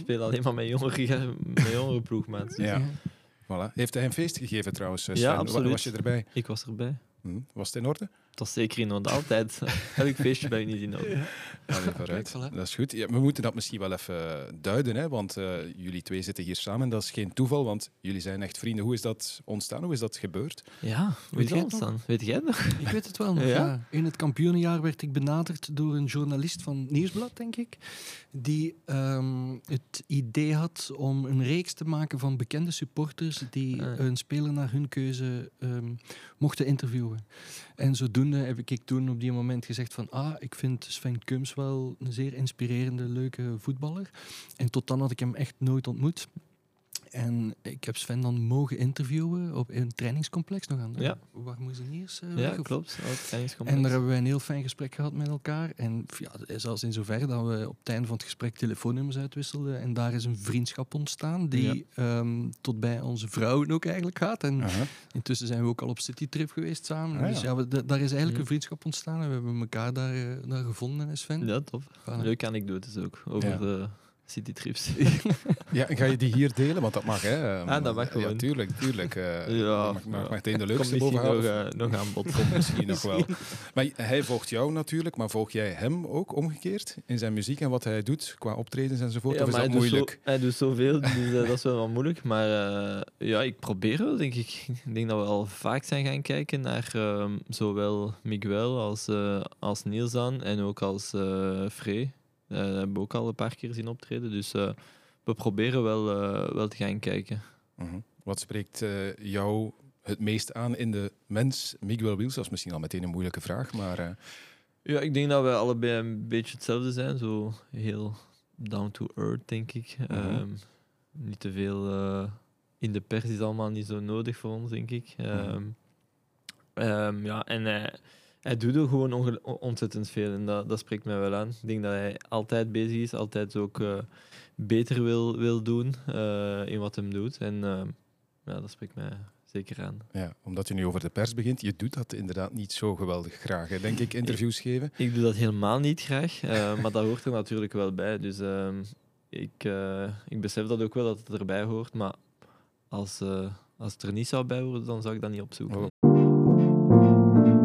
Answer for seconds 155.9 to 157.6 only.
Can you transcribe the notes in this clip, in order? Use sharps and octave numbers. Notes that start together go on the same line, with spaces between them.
D3 G3 A#3 F4
D3 F3 A3
A2 F3 A#3 F4
A#2 A3 D4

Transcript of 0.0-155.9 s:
speel alleen maar met jongere, met jongere. Ja. Voilà. Heeft hij een feest gegeven trouwens, eh, Ja, absoluut. Was je erbij? Ik was erbij. Hm, Was het in orde? Het was zeker in orde. Altijd. Elk feestje ben ik niet in vooruit. voilà. Dat is goed. Ja, we moeten dat misschien wel even duiden, hè, want eh, jullie twee zitten hier samen. Dat is geen toeval, want jullie zijn echt vrienden. Hoe is dat ontstaan? Hoe is dat gebeurd? Ja, Weet weet jij je het nog? dan? Weet jij het nog? Ik weet het wel nog, Ja? ja. In het kampioenenjaar werd ik benaderd door een journalist van Nieuwsblad, denk ik. Die ehm, het idee had om een reeks te maken van bekende supporters die Ah. een speler naar hun keuze ehm, mochten interviewen. En zodoende heb ik toen op die moment gezegd van ah, ik vind Sven Kums wel een zeer inspirerende, leuke voetballer. En tot dan had ik hem echt nooit ontmoet. En ik heb Sven dan mogen interviewen op een trainingscomplex nog aan de Ja. Warmoezeniers. eh, Ja, of- klopt. En daar hebben we een heel fijn gesprek gehad met elkaar. En ja, zelfs in zoverre dat we op het einde van het gesprek telefoonnummers uitwisselden. En daar is een vriendschap ontstaan die ehm, tot bij onze vrouwen ook eigenlijk gaat. En intussen zijn we ook al op citytrip geweest samen. Ah, ja. Dus ja, we, da- daar is eigenlijk een vriendschap ontstaan. En we hebben elkaar daar, eh, daar gevonden, Sven. Ja, tof. Voilà. Leuke anekdotes ook over Ja. de citytrips. Ja, ga je die hier delen? Want dat mag, hè? Ah, dat mag Ja, tuurlijk, tuurlijk. eh, Ja, mag, meteen de leukste misschien bovenhalen. nog, eh, nog aan bod. Komt misschien nog wel. Maar hij volgt jou natuurlijk, maar volg jij hem ook omgekeerd in zijn muziek en wat hij doet qua optredens enzovoort? Ja, of is dat hij doet, moeilijk? zo, hij doet zoveel, dus eh, dat is wel wat moeilijk. Maar ja, ik probeer wel, denk ik. Ik denk dat we al vaak zijn gaan kijken naar ehm, zowel Miguel als, als Niels dan en ook als Frey. Eh, dat hebben we ook al een paar keer zien optreden. Dus eh, we proberen wel, eh, wel te gaan kijken. Mhm. Wat spreekt jou het meest aan in de mens Miguel Wiels? Dat is misschien al meteen een moeilijke vraag, maar Ja, ik denk dat we allebei een beetje hetzelfde zijn. Zo heel down to earth, denk ik. Mhm. Ehm, niet te veel in de pers is allemaal niet zo nodig voor ons, denk ik. Ehm, ehm, ja, en hij, hij doet er gewoon ontzettend veel en dat, dat spreekt mij wel aan. Ik denk dat hij altijd bezig is, altijd ook eh, beter wil, wil doen eh, in wat hem doet. En ehm, ja, dat spreekt mij zeker aan. ja, omdat je nu over de pers begint, je doet dat inderdaad niet zo geweldig graag. Hè? Denk ik, interviews geven. Ik doe dat helemaal niet graag, eh, maar dat hoort er natuurlijk wel bij. Dus ehm, ik, eh, ik besef dat ook wel dat het erbij hoort, maar als, eh, als het er niet zou bij horen, dan zou ik dat niet opzoeken.